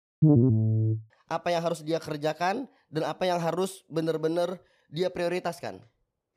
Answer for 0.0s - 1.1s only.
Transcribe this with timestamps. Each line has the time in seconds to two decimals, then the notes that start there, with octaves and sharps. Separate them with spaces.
0.22 D#3
0.29 D3
0.36 A#2
0.43 C3
0.49 A2